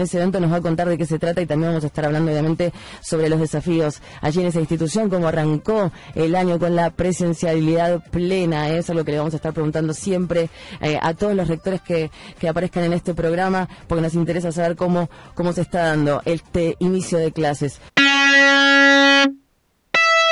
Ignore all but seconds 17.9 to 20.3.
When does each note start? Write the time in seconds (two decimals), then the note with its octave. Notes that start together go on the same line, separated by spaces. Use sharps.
17.98 C#4
19.95 E5